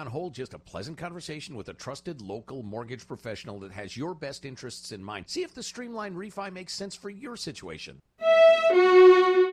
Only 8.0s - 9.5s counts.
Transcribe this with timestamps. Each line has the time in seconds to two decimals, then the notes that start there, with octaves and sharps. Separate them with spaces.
8.23 E5
8.74 F#4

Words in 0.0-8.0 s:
hold, just a pleasant conversation with a trusted local mortgage professional that has your best interests in mind. See if the streamlined refi makes sense for your situation.